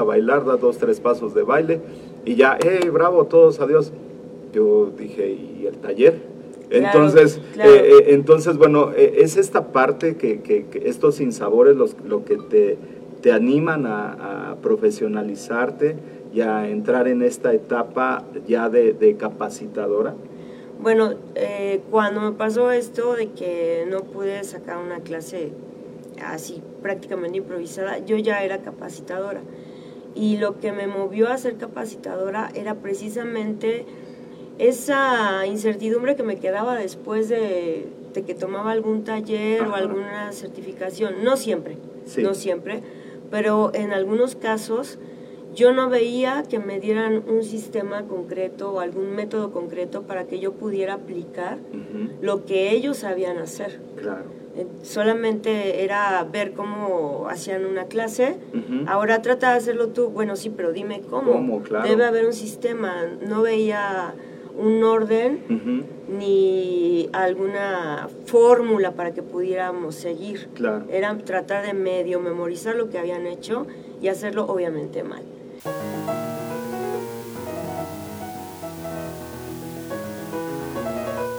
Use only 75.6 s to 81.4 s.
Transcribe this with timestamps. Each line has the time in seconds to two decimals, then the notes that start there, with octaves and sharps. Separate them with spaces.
75.65 D#3 C#5
75.80 G#2
75.94 D#3
76.08 A#2 E5
76.23 A#2
76.37 A#2
76.50 A#2 B4
76.64 A#2
76.72 F#4
76.79 A#2 G#4
76.94 A#2 A#4
77.07 A#2
77.22 A#2
77.35 F#2 B4
77.47 D#5
77.50 E3
77.56 E5
77.64 F#2 F#5
77.77 D#3 E5
77.92 G#2
78.06 G#2
78.20 E3 F#5
78.35 F#2
78.49 E3
78.62 E3 E5
78.77 E2
78.84 E5
78.91 E2 D#5
79.05 B2
79.20 E2
79.33 B2
79.48 E3
79.62 E3
79.76 E3
79.90 G#2 C#5
80.04 G#2
80.18 E3
80.33 E3 B4
80.47 C#3
80.61 E2
80.75 A#2 C#5
80.85 E5
80.89 A#2
80.96 D#5
81.03 A#2 C#5
81.17 B4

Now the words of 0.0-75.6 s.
bailar, da dos, tres pasos de baile y ya, ¡eh, bravo, todos, adiós! Yo dije, ¿y el taller? Entonces, claro. eh, eh, entonces bueno, eh, es esta parte que, que- que estos sinsabores los, lo que te, te animan a, a profesionalizarte y a entrar en esta etapa ya de, de capacitadora. Bueno, eh, cuando me pasó esto de que no pude sacar una clase así prácticamente improvisada, yo ya era capacitadora. Y lo que me movió a ser capacitadora era precisamente esa incertidumbre que me quedaba después de, de que tomaba algún taller o alguna certificación. No siempre, Sí. no siempre, pero en algunos casos yo no veía que me dieran un sistema concreto o algún método concreto para que yo pudiera aplicar lo que ellos sabían hacer. Claro. Eh, Solamente era ver cómo hacían una clase. Ahora trata de hacerlo tú. Bueno, sí, pero dime cómo. ¿Cómo? Claro. Debe haber un sistema. No veía un orden ni alguna fórmula para que pudiéramos seguir. Claro. Era tratar de medio memorizar lo que habían hecho y hacerlo obviamente mal.